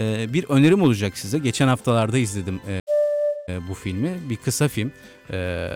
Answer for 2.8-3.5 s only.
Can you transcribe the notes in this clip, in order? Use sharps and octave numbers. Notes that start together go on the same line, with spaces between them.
D5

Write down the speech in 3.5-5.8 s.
bu filmi. Bir kısa film.